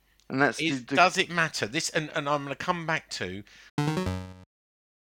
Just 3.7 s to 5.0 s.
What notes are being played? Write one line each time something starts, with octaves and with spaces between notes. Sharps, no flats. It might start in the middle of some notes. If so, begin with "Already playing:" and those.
D3
D#3
F#3
F#2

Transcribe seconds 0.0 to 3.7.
And that's the, the, does it matter? This, and, and I'm going to come back to